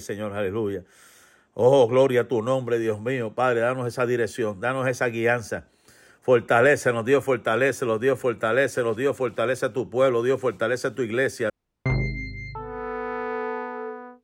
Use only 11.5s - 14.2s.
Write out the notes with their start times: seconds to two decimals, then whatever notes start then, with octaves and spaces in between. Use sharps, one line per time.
11.86 G#1 C3 C7
12.55 B3 A4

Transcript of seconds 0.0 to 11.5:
Señor, aleluya. Oh, gloria a tu nombre, Dios mío. Padre, danos esa dirección, danos esa guianza. Fortalécenos, Dios, los Dios, los Dios, fortalece a tu pueblo, Dios, fortalece a tu iglesia,